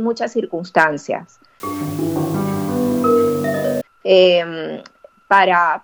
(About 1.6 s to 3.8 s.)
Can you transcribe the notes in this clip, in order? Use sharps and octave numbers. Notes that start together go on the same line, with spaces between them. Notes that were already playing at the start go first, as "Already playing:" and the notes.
G2 G4
G#1
E3
G#1
G3
G2
B3
E4
G2 A#4
G1
G3 E5
B3 D#5
C#5